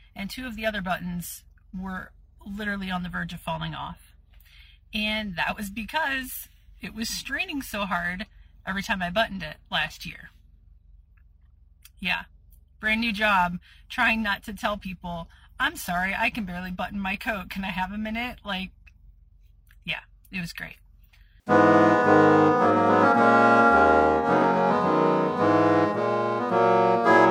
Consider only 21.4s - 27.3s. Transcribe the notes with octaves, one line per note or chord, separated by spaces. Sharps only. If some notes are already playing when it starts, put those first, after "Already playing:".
G#2 E3 G#3 B3
G#2 D#3 G#3
G#2 F#3 A#3
A#3
G#3 B3
A#3 C#4
A#2 G#3 A#3 C#4
D#2 D#3 G#3
F#2 C#3 F#3 B3 D#4
A#3 C#4
A#3 C#4
G#3 B3
F#2 D#3 F#3
G#2 E3 G#3
A#2 G#3
B3
A#2 F#3 A#3
A#2 F#3 E4 G#4